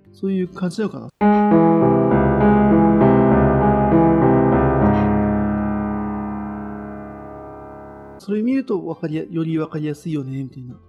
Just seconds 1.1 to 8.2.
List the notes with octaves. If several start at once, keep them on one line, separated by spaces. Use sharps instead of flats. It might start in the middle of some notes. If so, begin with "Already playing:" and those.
G#3
E3
C3
C#2
G#3
E3
C3
C#2
G#3
E3
C3
C#2
G#2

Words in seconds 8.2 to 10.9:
それ見るとわかりや、よりわかりやすいよね、みたいな。